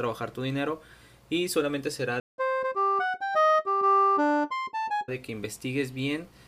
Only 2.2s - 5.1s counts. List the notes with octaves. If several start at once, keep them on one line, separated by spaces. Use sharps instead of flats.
C5
C5
G4
F#5
G5
D#5
G4
G4
D4
C6
A5
G#5